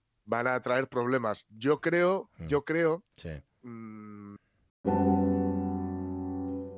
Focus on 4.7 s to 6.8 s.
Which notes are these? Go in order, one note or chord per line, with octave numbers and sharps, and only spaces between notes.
F#2 G3 B3 B4 F#5 A5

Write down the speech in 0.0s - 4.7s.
van a traer problemas. Yo creo, Mm. yo creo Sí. mm,